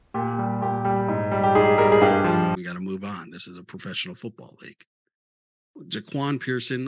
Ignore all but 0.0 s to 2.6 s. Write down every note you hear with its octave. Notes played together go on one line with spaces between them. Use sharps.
A#2 G4
G3
A#2 G4
G3 G4
G#2
G3
G4
G#2 G#4
G3 A#4
G#4
G2 G4
F3